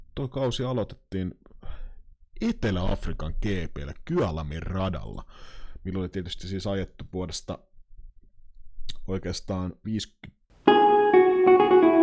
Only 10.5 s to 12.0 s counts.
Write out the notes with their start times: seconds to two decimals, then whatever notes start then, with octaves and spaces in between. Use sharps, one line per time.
10.68 G#4
11.14 F#4
11.47 F#4
11.60 G#4
11.71 F#4
11.83 E4